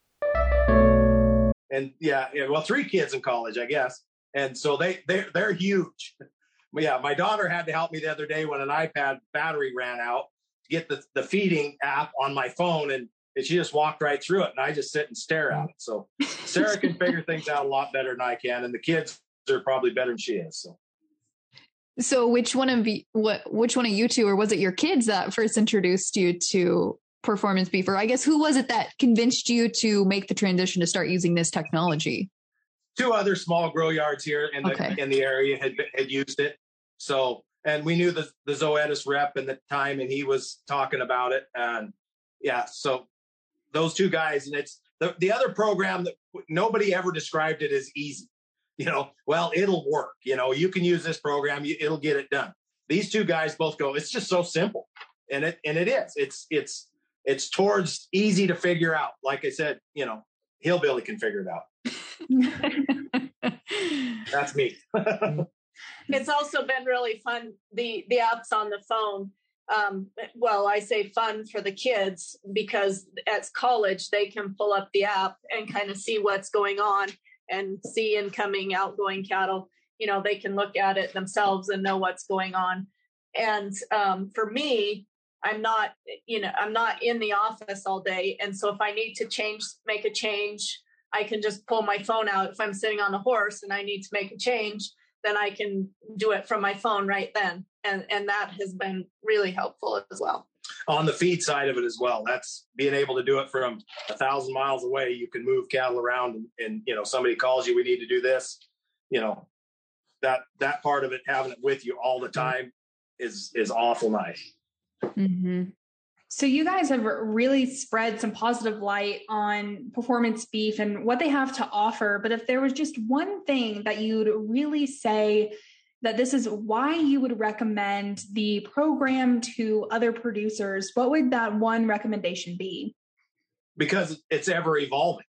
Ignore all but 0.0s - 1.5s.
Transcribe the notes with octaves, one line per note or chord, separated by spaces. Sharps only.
D5
B1 E5
D5
B2 A3 C#5